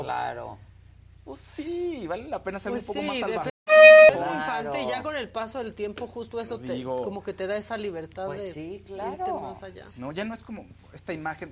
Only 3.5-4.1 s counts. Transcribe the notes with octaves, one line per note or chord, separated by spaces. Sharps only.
D#5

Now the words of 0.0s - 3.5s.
O- claro. Pues sí, vale la pena ser Pues un poco sí, más de salvaje.